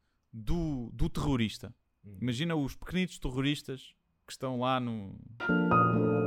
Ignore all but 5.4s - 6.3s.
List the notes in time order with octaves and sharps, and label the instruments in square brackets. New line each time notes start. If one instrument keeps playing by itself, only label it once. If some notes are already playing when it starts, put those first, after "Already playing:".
Already playing: [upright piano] F6
[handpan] F3 A#3 D4 A4
[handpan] A#2 [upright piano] D#6
[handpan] A3 D4 A4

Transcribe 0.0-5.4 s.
do, do terrorista, hum. imagina os pequenitos terroristas que estão lá no,